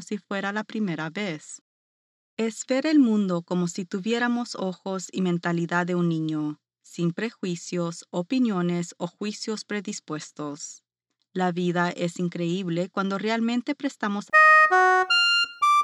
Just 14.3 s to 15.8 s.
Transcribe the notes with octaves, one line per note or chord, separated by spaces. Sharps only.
D#5
F#4
F6
D6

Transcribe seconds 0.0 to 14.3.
si fuera la primera vez. Es ver el mundo como si tuviéramos ojos y mentalidad de un niño, sin prejuicios, opiniones o juicios predispuestos. La vida es increíble cuando realmente prestamos